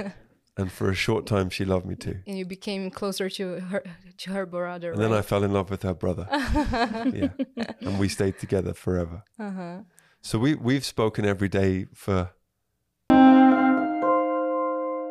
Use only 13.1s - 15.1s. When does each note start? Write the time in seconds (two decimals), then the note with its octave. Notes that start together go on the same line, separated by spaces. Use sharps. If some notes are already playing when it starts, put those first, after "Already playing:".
Already playing: C4 D#4
13.27 F5
13.51 F5
13.77 F5
14.02 C5